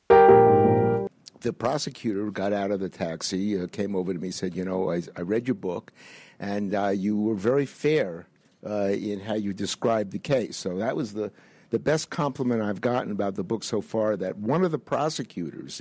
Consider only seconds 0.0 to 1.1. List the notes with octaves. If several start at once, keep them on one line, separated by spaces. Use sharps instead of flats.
G3 G4 A#4
A#1 G4 A#4
G#2
A#1
G3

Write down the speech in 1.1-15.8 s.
the prosecutor got out of the taxi, uh, came over to me, said, "You know, I, I read your book, and uh, you were very fair uh, in how you described the case." So that was the the best compliment I've gotten about the book so far. That one of the prosecutors